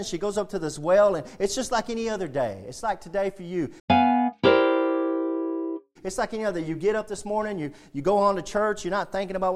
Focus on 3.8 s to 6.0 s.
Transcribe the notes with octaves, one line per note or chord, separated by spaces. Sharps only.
B3 F5 G#5
E4 G4 A#4 C5 D5